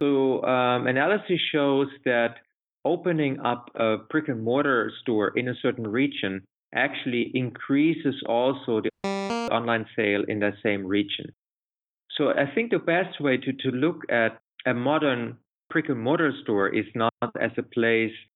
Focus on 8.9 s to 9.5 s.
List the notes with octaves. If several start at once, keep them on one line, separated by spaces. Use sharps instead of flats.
G3
A#3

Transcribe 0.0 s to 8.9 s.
So um, analysis shows that opening up a brick and mortar store in a certain region actually increases also the